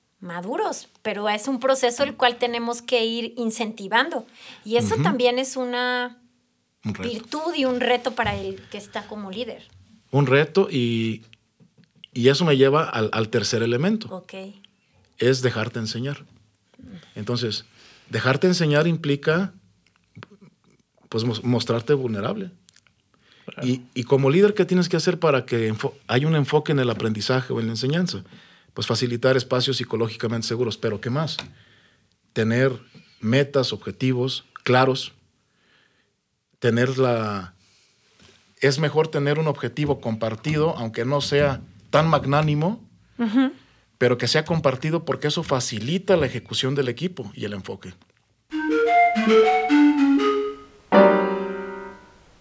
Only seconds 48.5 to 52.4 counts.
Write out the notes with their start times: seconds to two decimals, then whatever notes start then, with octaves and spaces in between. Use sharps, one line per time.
48.52 D#4
48.70 A#4
48.86 F5
49.15 A3
49.28 A4
49.44 F#5
49.69 D4
49.98 C#4
50.19 G#4
50.92 F#3 G3 C4 D#4 A#4 D5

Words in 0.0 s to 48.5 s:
maduros, pero es un proceso el cual tenemos que ir incentivando. Y eso también es una virtud y un reto para el que está como líder. Un reto y, eso me lleva al, tercer elemento. Ok. Es dejarte enseñar. Entonces, dejarte enseñar implica pues mostrarte vulnerable. Y, y, como líder, ¿qué tienes que hacer para que haya un enfoque en el aprendizaje o en la enseñanza? Pues facilitar espacios psicológicamente seguros. Pero ¿qué más? Tener metas, objetivos claros tener la... Es mejor tener un objetivo compartido, aunque no sea tan magnánimo, pero que sea compartido porque eso facilita la ejecución del equipo y el enfoque.